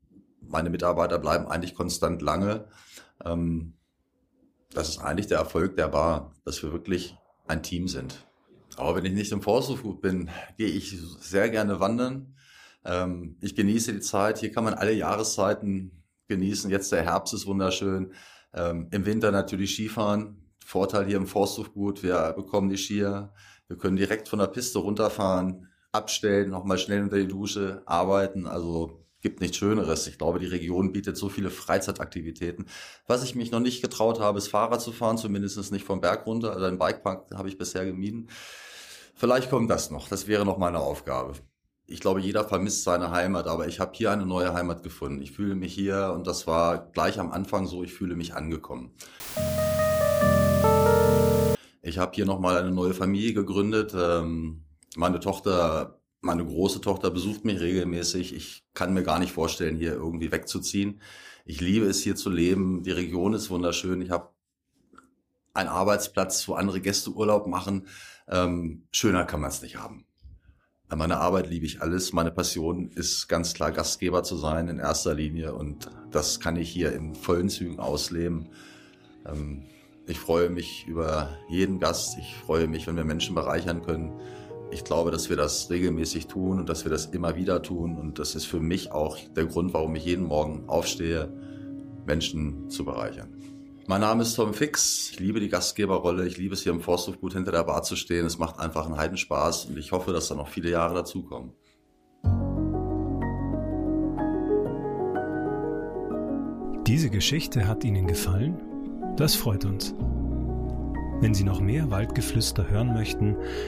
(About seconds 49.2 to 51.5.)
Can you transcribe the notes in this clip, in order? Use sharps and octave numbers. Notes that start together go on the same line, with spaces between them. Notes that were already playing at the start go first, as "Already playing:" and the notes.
F2 C3 D#3 G3 A#3 D#5
D#5
D#5
D5
F2 C3 D#3 G3 A#3 D5
A4
A#4
F2 C3 D#3 G3 A#3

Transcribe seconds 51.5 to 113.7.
Ich habe hier nochmal eine neue Familie gegründet. Ähm, meine Tochter meine große Tochter besucht mich regelmäßig. Ich kann mir gar nicht vorstellen, hier irgendwie wegzuziehen. Ich liebe es, hier zu leben. Die Region ist wunderschön. Ich habe einen Arbeitsplatz, wo andere Gäste Urlaub machen. Ähm, schöner kann man es nicht haben. An meiner Arbeit liebe ich alles. Meine Passion ist ganz klar, Gastgeber zu sein in erster Linie. Und das kann ich hier in vollen Zügen ausleben. Ähm, ich freue mich über jeden Gast. Ich freue mich, wenn wir Menschen bereichern können. Ich glaube, dass wir das regelmäßig tun und dass wir das immer wieder tun. Und das ist für mich auch der Grund, warum ich jeden Morgen aufstehe, Menschen zu bereichern. Mein Name ist Tom Fix. Ich liebe die Gastgeberrolle. Ich liebe es hier im Forsthof gut hinter der Bar zu stehen. Es macht einfach einen Heidenspaß und ich hoffe, dass da noch viele Jahre dazukommen. Diese Geschichte hat Ihnen gefallen? Das freut uns. Wenn Sie noch mehr Waldgeflüster hören möchten,